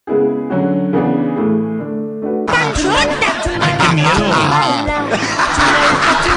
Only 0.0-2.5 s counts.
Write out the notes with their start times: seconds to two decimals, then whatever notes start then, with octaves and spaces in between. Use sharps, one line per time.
0.07 C#3 G#3 B3 E4 G#4
0.50 D3 F#3 C#4 F#4
0.93 C#3 E3 B3 D4 G#4
1.36 A2 E3 A3 E4 G#4
1.79 D3 A3 D4
2.22 A3 D4 F#4 B4